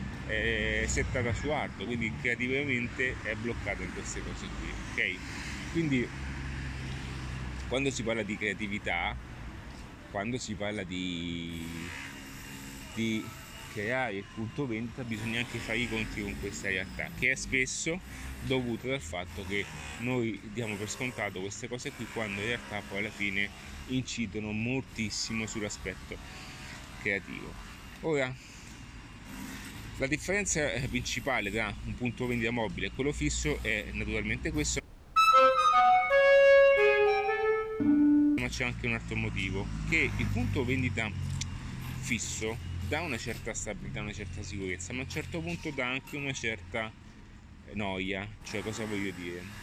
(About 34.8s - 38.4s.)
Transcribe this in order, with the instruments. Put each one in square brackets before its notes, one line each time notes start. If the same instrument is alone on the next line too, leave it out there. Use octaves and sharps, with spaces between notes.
[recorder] E6
C5
D#6
F#5
C#5
G#4
G5
A4
[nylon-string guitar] D4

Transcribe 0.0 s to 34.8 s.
è settata su altro quindi creativamente è bloccata in queste cose qui ok? Quindi quando si parla di creatività, quando si parla di, di creare il punto vendita bisogna anche fare i conti con questa realtà che è spesso dovuta dal fatto che noi diamo per scontato queste cose qui quando in realtà poi alla fine incidono moltissimo sull'aspetto creativo. Ora La differenza eh, principale tra un punto vendita mobile e quello fisso è naturalmente questo,